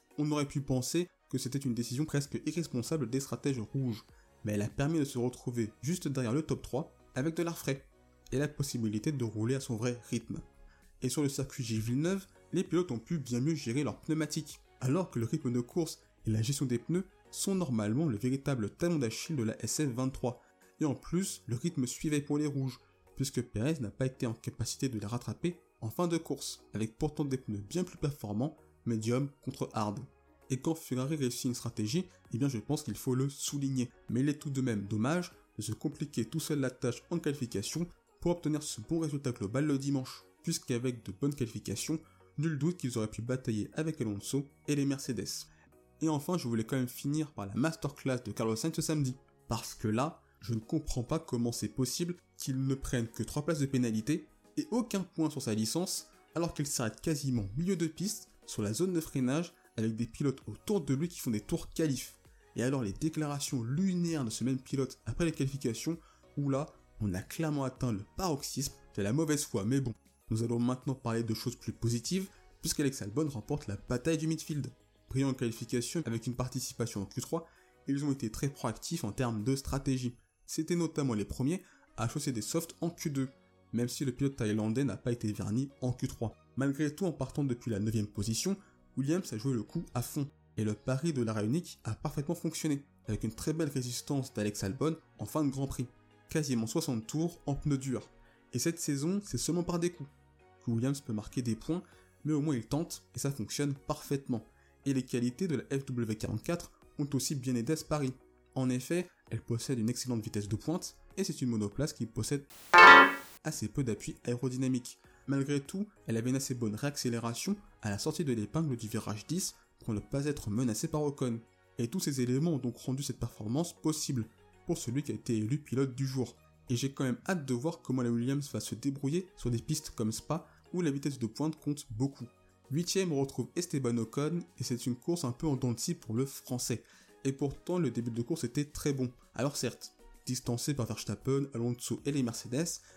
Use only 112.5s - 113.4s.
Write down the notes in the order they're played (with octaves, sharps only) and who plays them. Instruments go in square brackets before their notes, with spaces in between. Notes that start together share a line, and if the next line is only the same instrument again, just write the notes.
[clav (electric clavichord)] F3
A4
G3
C#4